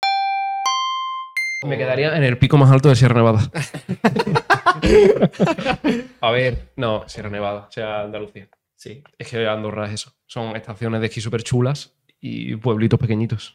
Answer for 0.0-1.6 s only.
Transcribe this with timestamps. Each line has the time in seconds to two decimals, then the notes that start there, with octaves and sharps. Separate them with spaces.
0.03 G5
0.66 C6
1.37 C7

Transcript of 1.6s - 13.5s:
me o- quedaría en el pico más alto de Sierra Nevada. a ver, no, Sierra Nevada, o sea, Andalucía. Sí. Es que Andorra es eso. Son estaciones de esquí súper chulas y pueblitos pequeñitos.